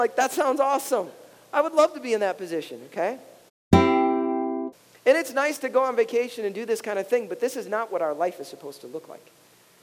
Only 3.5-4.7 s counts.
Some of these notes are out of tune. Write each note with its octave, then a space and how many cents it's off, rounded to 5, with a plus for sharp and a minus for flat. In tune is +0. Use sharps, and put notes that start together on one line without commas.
C4 +0 E4 +20 G4 +0